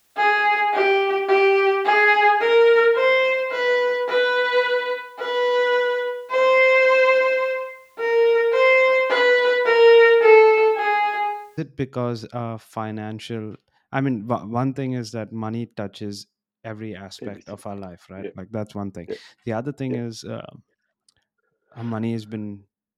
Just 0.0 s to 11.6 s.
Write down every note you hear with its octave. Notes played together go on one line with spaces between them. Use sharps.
G#4
G4
G4
G#4
A#4
C5
B4
B4
B4
C5
A#4
C5
B4
A#4
A4
G#4